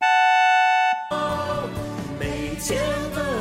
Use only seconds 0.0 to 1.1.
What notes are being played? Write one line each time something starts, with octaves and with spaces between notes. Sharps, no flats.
F#5 A5